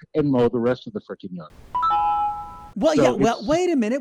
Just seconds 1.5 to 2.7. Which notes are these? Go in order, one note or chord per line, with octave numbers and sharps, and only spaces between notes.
B5
E6
G#5